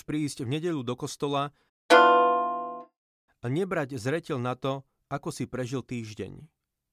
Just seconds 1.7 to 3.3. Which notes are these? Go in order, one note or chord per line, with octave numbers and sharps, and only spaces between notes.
E3 B3 D4 F4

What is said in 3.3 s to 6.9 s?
a nebrať zreteľ na to, ako si prežil týždeň.